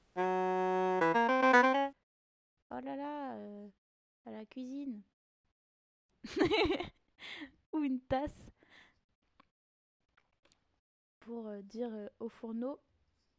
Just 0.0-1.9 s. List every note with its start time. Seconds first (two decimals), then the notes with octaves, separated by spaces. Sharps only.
0.18 F#3
1.01 E3
1.14 A#3
1.28 C4
1.42 C4
1.53 B3
1.63 C4
1.74 C#4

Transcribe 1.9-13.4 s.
oh là là, à la cuisine, ou une tasse pour dire au fourneau